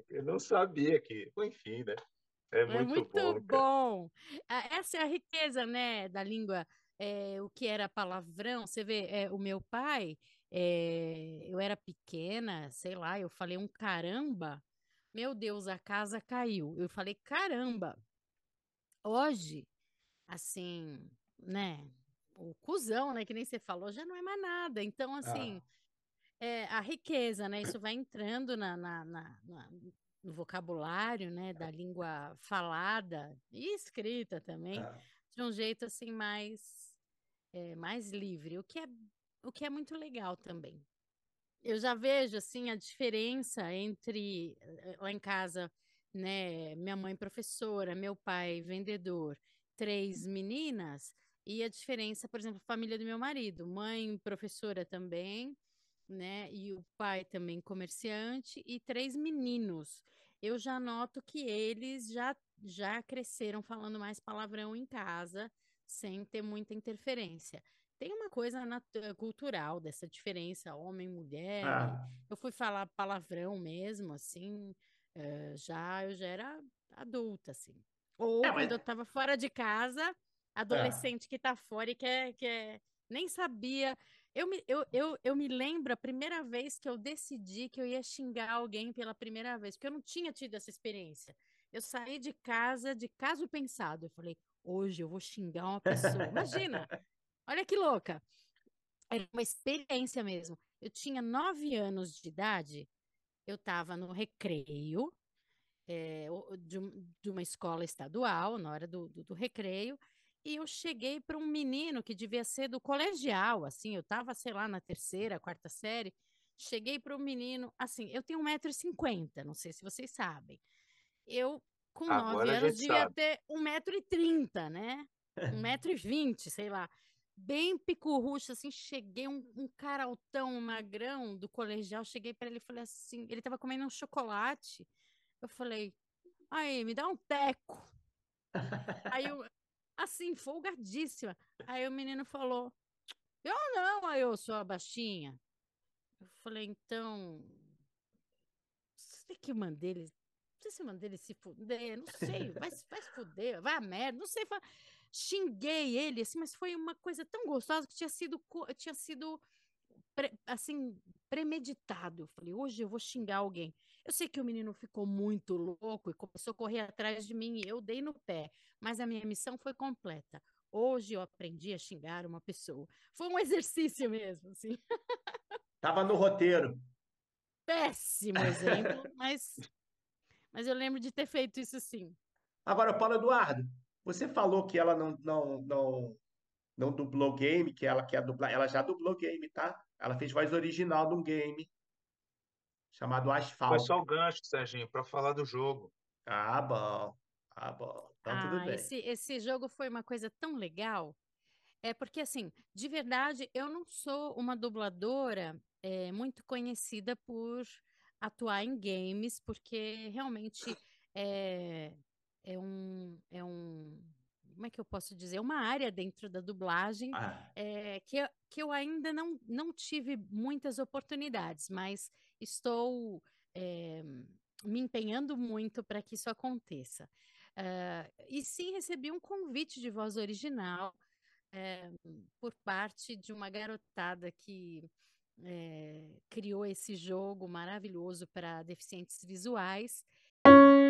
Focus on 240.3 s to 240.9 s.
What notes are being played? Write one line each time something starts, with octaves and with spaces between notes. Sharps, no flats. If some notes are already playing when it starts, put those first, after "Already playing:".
C#4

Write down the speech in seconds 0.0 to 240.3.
eu não sabia que. Enfim, né? É É muito muito bom, bom. Ah, Essa é a riqueza, né, da língua. É, o que era palavrão, você vê, é, o meu pai, é, eu era pequena, sei lá, eu falei um caramba, meu Deus, a casa caiu. Eu falei caramba. Hoje, assim, né, o cuzão, né, que nem você falou, já não é mais nada. Então, assim, Ah, é, a riqueza, né? Isso vai entrando na, na- na- na- no vocabulário, né? Da língua falada e escrita também, ah, de um jeito assim mais, é, mais livre, o que é, o que é muito legal também. Eu já vejo assim a diferença entre eh, lá em casa, né, minha mãe professora, meu pai vendedor, três meninas, e a diferença, por exemplo, a família do meu marido, mãe professora também, né, e o pai também comerciante e três meninos. Eu já noto que eles já já cresceram falando mais palavrão em casa, sem ter muita interferência. Tem uma coisa nat- cultural dessa diferença homem-mulher, e ah. eu fui falar palavrão mesmo, assim, eh, já eu já era adulta, assim. É, Ou mas. quando eu estava fora de casa, ah, adolescente que está fora e quer, quer, nem sabia. Eu me, eu, eu, eu me lembro a primeira vez que eu decidi que eu ia xingar alguém pela primeira vez, porque eu não tinha tido essa experiência. Eu saí de casa de caso pensado. Eu falei, hoje eu vou xingar uma pessoa. Imagina, olha que louca. Era uma experiência mesmo. Eu tinha nove anos de idade, eu estava no recreio, é, de, de uma escola estadual, na hora do, do, do recreio, e eu cheguei para um menino que devia ser do colegial, assim, eu estava, sei lá, na terceira, quarta série, cheguei para o menino, assim, eu tenho um metro e cinquenta, não sei se vocês sabem. Eu, com nove anos, devia sabe. ter um metro e trinta, né? Um metro e vinte, sei lá. Bem picurrucho, assim, cheguei, um, um cara um magrão do colegial, cheguei para ele e falei assim, ele estava comendo um chocolate, eu falei, aí, me dá um teco. Aí eu, assim, folgadíssima. Aí o menino falou, eu não, aí eu sou a baixinha. Eu falei, então, sei que mandei ele, sei se mandei ele se fuder, não sei, vai, se- vai se fuder, vai a merda, não sei. fa- Xinguei ele, assim, mas foi uma coisa tão gostosa que tinha sido, tinha sido pre- assim, premeditado. Eu falei, hoje eu vou xingar alguém. Eu sei que o menino ficou muito louco e começou a correr atrás de mim e eu dei no pé, mas a minha missão foi completa. Hoje eu aprendi a xingar uma pessoa. Foi um exercício mesmo, assim. Tava no roteiro. Péssimo exemplo, mas, mas eu lembro de ter feito isso sim. Agora, Paulo Eduardo, você falou que ela não, não, não, não dublou game, que ela quer dublar. Ela já dublou game, tá? Ela fez voz original de um game chamado Foi só Asfalto. o gancho, Serginho, para falar do jogo. Ah, bom. Ah, bom. Então, tudo Ah, bem. esse, esse jogo foi uma coisa tão legal. É porque, assim, de verdade, eu não sou uma dubladora é, muito conhecida por atuar em games, porque realmente é, é um, é um, como é que eu posso dizer? Uma área dentro da dublagem Ah, é, que, eu- que eu ainda não, não tive muitas oportunidades, mas estou é, me empenhando muito para que isso aconteça. Ah, e sim, recebi um convite de voz original é, por parte de uma garotada que é, criou esse jogo maravilhoso para deficientes visuais